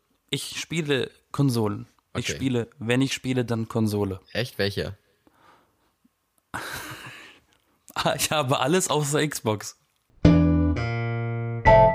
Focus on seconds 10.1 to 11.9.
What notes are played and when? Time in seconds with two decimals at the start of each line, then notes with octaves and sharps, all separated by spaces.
10.25 E2 E3 D4
10.76 A#2
11.65 F1 A2 E5 A5 B6